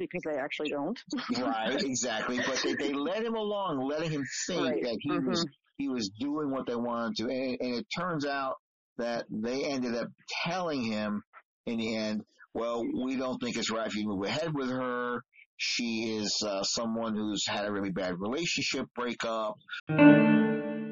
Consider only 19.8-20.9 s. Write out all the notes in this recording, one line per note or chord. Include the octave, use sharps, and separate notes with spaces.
D#3
D4
A3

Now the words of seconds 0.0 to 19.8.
because they actually don't. right, exactly. But they, they led him along, letting him think Right. that he Mhm. was he was doing what they wanted to, and, and it turns out that they ended up telling him in the end, well, we don't think it's right if you move ahead with her. She is uh, someone who's had a really bad relationship breakup.